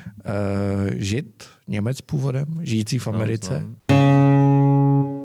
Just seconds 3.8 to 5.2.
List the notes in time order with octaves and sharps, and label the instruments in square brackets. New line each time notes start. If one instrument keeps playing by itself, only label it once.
[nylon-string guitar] C#3